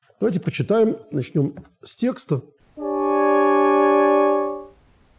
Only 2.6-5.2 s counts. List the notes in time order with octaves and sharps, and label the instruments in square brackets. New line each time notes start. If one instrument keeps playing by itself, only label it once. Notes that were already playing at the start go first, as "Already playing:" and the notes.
[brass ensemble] D4 G4 C#5 D5 G#5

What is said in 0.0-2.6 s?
Давайте почитаем, начнем с текста.